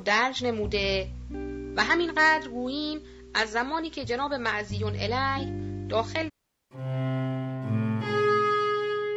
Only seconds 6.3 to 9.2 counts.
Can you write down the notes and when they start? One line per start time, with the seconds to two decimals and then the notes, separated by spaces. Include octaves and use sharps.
6.76 C3
7.63 A2
8.05 G#4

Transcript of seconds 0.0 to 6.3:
درج نموده و همینقدر گوییم از زمانی که جناب معزیون الی داخل